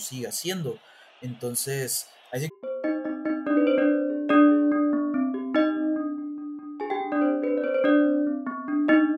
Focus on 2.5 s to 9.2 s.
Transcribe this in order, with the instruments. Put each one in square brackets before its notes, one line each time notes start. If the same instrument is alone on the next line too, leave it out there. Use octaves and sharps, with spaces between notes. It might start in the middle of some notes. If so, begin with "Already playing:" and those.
Already playing: [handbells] G4
B3 C5
B3 D#4 D#5
C4 D#4 D#5
C4 D#4 D#5
D4 G4 D5
B4
C4 C5
D4 D5
D4
G#4
D4 G#4 D5
G#4
D4
B3
C4
G4
D#4 D#5
C4
D4
D4
D4
D4
F4 G#4 G#5
G4 G5
D4
D4 D5
C4 C5
G4 B4
D5
B3 C5
C5
D4 G4 D5
C4
C4
B3
D4
B3 D#4 D#5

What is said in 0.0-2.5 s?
sigue haciendo. Entonces, así